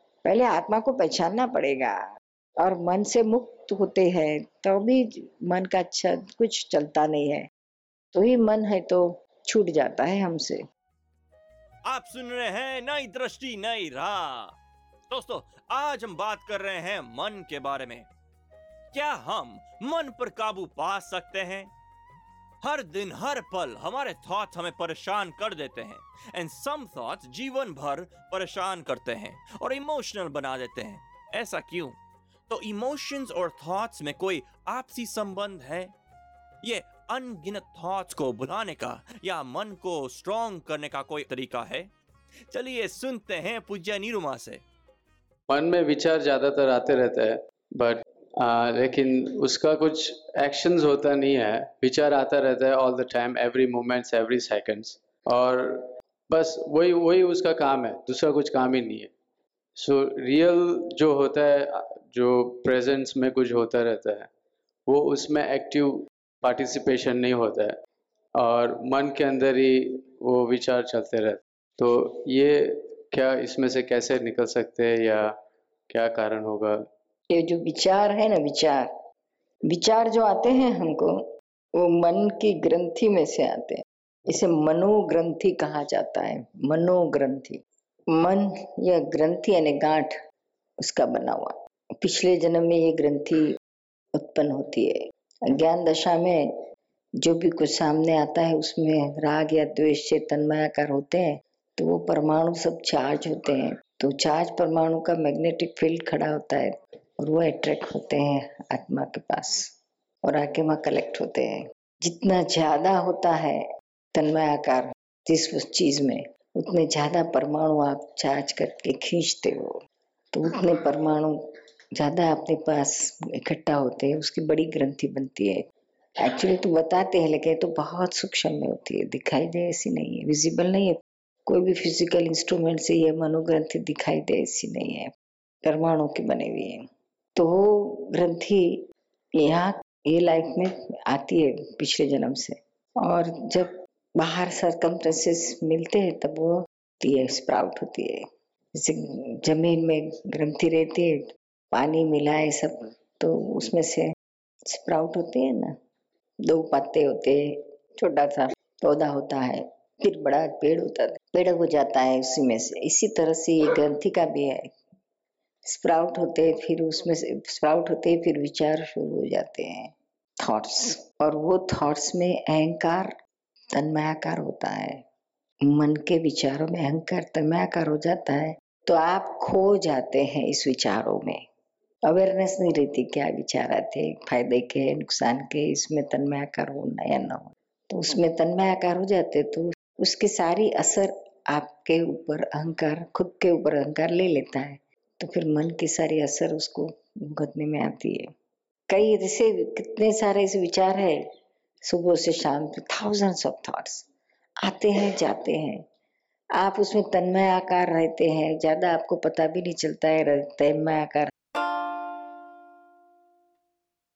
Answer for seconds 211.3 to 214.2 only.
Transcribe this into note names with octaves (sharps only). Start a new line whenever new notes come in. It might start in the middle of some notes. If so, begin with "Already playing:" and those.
D4 F4